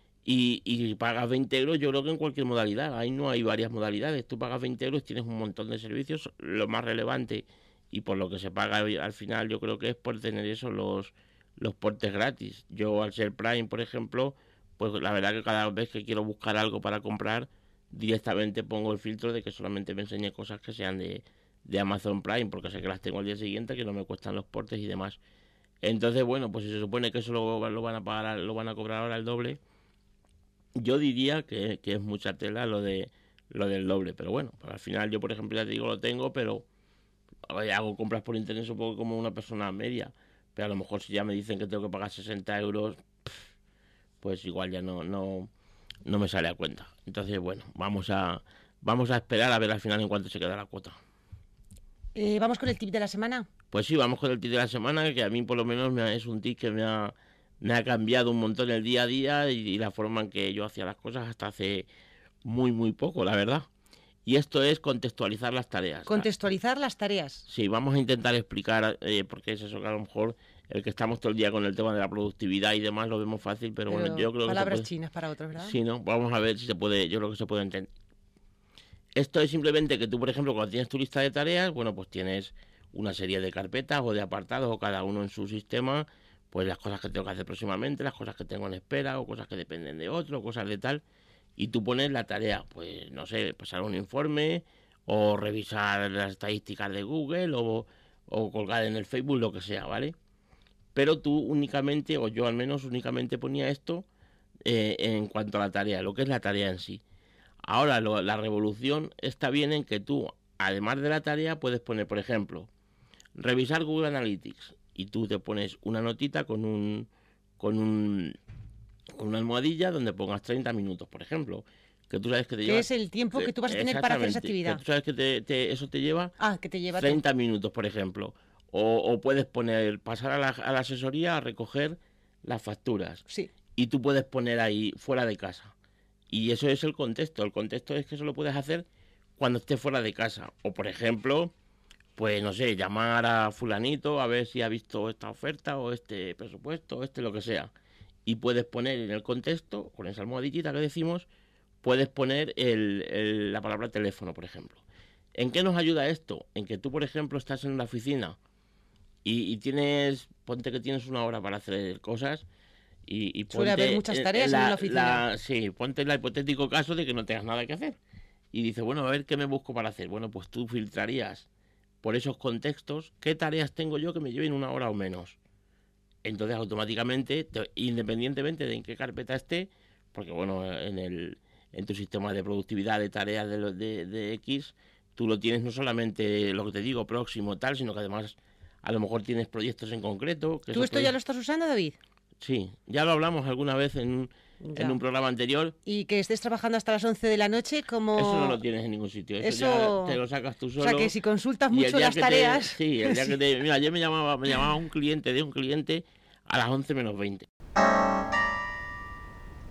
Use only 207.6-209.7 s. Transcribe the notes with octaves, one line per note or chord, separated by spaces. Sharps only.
G3 A3 C#4 D#4 C5
D5 A#5 B5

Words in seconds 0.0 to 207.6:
Y, y, pagas 20 euros yo creo que en cualquier modalidad. Ahí no hay varias modalidades. Tú pagas 20 euros, tienes un montón de servicios. Lo más relevante y por lo que se paga al final yo creo que es por tener eso los los portes gratis. Yo al ser Prime por ejemplo pues la verdad que cada vez que quiero buscar algo para comprar directamente pongo el filtro de que solamente me enseñe cosas que sean de, de Amazon Prime porque sé que las tengo al día siguiente que no me cuestan los portes y demás. Entonces bueno pues si se supone que eso lo, van a pagar lo van a cobrar ahora el doble yo diría que, que es mucha tela lo de lo del doble. Pero bueno al final yo por ejemplo ya te digo lo tengo pero hago compras por internet supongo como una persona media, pero a lo mejor si ya me dicen que tengo que pagar 60 euros, pues igual ya no, no, no me sale a cuenta. Entonces, bueno, vamos a, vamos a esperar a ver al final en cuánto se queda la cuota. Eh, ¿Vamos con el tip de la semana? Pues sí, vamos con el tip de la semana, que a mí por lo menos me es un tip que me ha, me ha cambiado un montón el día a día y la forma en que yo hacía las cosas hasta hace muy, muy poco, la verdad. Y esto es contextualizar las tareas. Contextualizar las tareas. Sí, vamos a intentar explicar, eh, porque es eso que a lo mejor el que estamos todo el día con el tema de la productividad y demás lo vemos fácil, pero, bueno, yo creo que... Palabras chinas para otros, ¿verdad? Sí, ¿no? Vamos a ver si se puede, yo creo que se puede entender. Esto es simplemente que tú, por ejemplo, cuando tienes tu lista de tareas, bueno, pues tienes una serie de carpetas o de apartados o cada uno en su sistema, pues las cosas que tengo que hacer próximamente, las cosas que tengo en espera o cosas que dependen de otro, cosas de tal y tú pones la tarea, pues no sé, pasar un informe o revisar las estadísticas de Google o, colgar en el Facebook, lo que sea, ¿vale? Pero tú únicamente, o yo al menos únicamente ponía esto eh, en cuanto a la tarea, lo que es la tarea en sí. Ahora la revolución está bien en que tú, además de la tarea, puedes poner, por ejemplo, revisar Google Analytics y tú te pones una notita con un con un una almohadilla donde pongas 30 minutos, por ejemplo. Que tú sabes que te lleva. ¿Qué es el tiempo que tú vas a tener para hacer esa actividad? Que tú sabes que te, eso te lleva. Ah, que te lleva 30 minutos, por ejemplo. O, puedes poner, pasar a la, a la, asesoría a recoger las facturas. Sí. Y tú puedes poner ahí fuera de casa. Y eso es el contexto. El contexto es que eso lo puedes hacer cuando estés fuera de casa. O, por ejemplo, pues no sé, llamar a fulanito a ver si ha visto esta oferta o este presupuesto, o este lo que sea y puedes poner en el contexto, con esa almohadillita que decimos, puedes poner el, la palabra teléfono, por ejemplo. ¿En qué nos ayuda esto? En que tú, por ejemplo, estás en la oficina y, tienes, ponte que tienes una hora para hacer cosas y, y Suele haber muchas tareas en la oficina. sí, ponte el hipotético caso de que no tengas nada que hacer. Y dices, bueno, a ver qué me busco para hacer. Bueno, pues tú filtrarías por esos contextos qué tareas tengo yo que me lleven una hora o menos entonces automáticamente, independientemente de en qué carpeta esté, porque bueno, en, el, en tu sistema de productividad de tareas de, de, de X, tú lo tienes no solamente lo que te digo, próximo, tal, sino que además a lo mejor tienes proyectos en concreto. ¿Tú esto ya lo estás usando, David? Sí, ya lo hablamos alguna vez en, en, un programa anterior. Y que estés trabajando hasta las 11 de la noche como... Eso no lo tienes en ningún sitio, eso, te lo sacas tú solo. O sea, que si consultas mucho las tareas... sí, el día que te... Mira, ayer me llamaba, me llamaba un cliente de un cliente a las 11 menos 20.